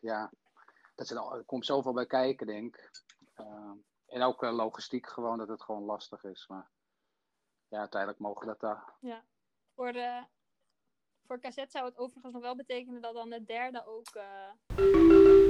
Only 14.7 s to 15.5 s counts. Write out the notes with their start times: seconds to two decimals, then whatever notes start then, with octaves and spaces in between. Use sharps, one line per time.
14.78 G4
14.94 E4
15.10 G4
15.26 G4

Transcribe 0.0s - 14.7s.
Ja, dat er, er komt zoveel bij kijken, denk ik. En ook uh, logistiek gewoon, dat het gewoon lastig is. Maar ja, uiteindelijk mogen dat daar. Ja, voor, de, voor KZ zou het overigens nog wel betekenen dat dan de derde ook uh,